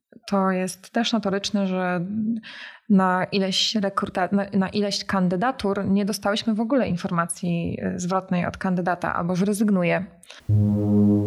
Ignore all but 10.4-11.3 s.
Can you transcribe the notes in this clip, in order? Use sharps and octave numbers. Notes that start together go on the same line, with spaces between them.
G#2